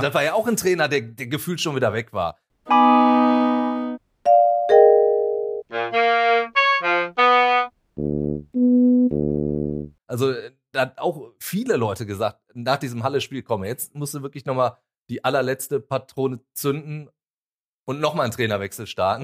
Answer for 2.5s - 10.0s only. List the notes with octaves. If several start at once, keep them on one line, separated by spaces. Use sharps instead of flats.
B3 D#4 G#5 B5 D6
D5 F5
G#4 A#4 D#5 G5
A#2
A#3
C#5
F3
B3
D2
B3
D2